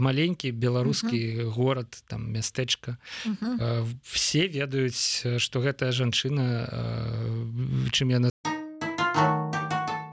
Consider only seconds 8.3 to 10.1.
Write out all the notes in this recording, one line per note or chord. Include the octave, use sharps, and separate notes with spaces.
D#4
E4
F4
D#3 F#3 A3 F#4
G4
F#4
A4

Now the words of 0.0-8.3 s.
маленькі беларускі uh -huh. горад там мястэчка. Uh -huh. э, все ведаюць что гэтая жанчына э, чым яна